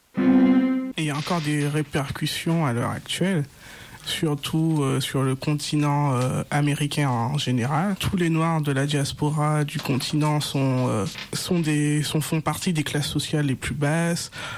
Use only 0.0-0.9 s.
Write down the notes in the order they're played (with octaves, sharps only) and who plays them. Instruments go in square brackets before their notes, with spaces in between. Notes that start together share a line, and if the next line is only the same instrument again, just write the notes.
[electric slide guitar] G3 B3 F4 [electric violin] C4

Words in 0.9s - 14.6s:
Il y a encore des répercussions à l'heure actuelle, surtout euh, sur le continent euh, américain en général. Tous les Noirs de la diaspora du continent sont euh, sont des sont font partie des classes sociales les plus basses.